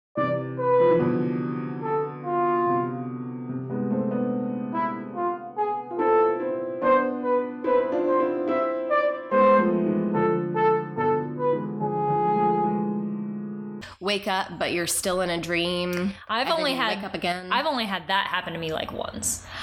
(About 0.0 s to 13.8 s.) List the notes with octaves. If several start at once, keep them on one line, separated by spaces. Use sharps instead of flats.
C3 E3 D5
B4
F3
E3
B2 D3
A4
F4
C3
C3
G#3 B3
A3 C4
B3 D4
E4
F4
G#4
F4
C4 E4 A4
C4 E4
B3 D4 C5
B4
C4 E4 B4
D4 F4
C5
C4 E4
C4 E4 E5
D5
G#3 B3 C5
F3 A3
E3 G#3
D3 F3 A4
A4
B2 D3 A4
B4
E3 G#3
D3 F3 G#4
D3 F3
G#3
F3 A3
E3 G#3